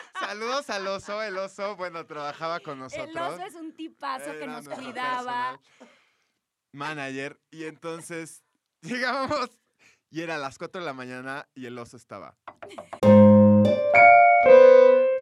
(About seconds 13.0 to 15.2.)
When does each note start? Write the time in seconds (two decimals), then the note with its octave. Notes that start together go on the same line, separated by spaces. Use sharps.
13.03 G#2 C5
13.65 D5
13.94 F5 C#7 D7
14.46 B3 C5